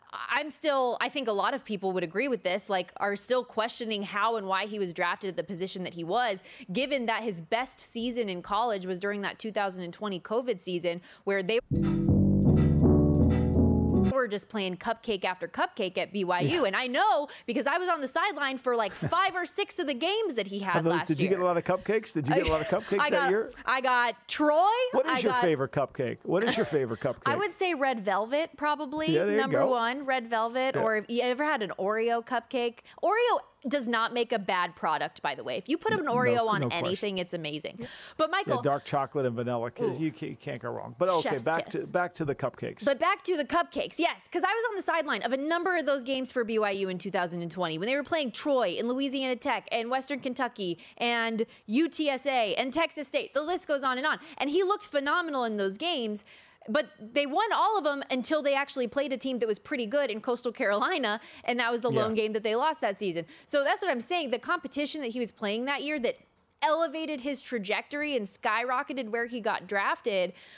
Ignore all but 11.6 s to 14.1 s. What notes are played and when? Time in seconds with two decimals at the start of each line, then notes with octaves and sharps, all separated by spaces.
11.71 G1 G2 E3
12.08 G1 G2 E3
12.45 E2 D3 A3 D4 F#4
12.81 E2 D3 A3 D4 F#4
13.19 E2 B2 A3 C#4
13.55 E2 B2 A3 C#4
13.92 B2 G3 B3 F#4